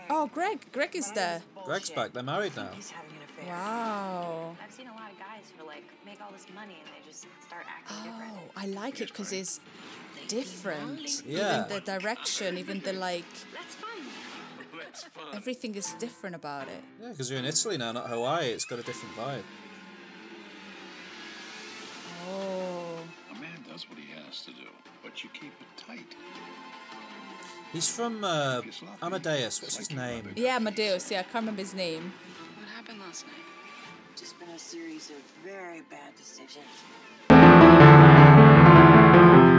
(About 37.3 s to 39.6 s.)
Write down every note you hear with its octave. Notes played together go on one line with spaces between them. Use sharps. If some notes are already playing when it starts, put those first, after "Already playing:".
Already playing: E2 A3 C4 D4
F3 D4
E2 E4
D3
E2
D3
A3
E2
F4
E2 E4
A3
F3
C3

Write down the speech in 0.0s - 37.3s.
Oh, Greg. Greg is there. Greg's back. They're married now. He's having an affair. Wow. I've seen a lot of guys who like make all this money and they just start acting oh, different. Oh, I like it because it's different. Yeah. Even the direction, even the like, That's fun. That's fun. everything is different about it. Yeah, because you're in Italy now, not Hawaii. It's got a different vibe. Oh. A man does what he has to do, but you keep it tight. He's from uh, Amadeus. What's his name? Yeah, Amadeus. Yeah, I can't remember his name. What happened last night? Just been a series of very bad decisions.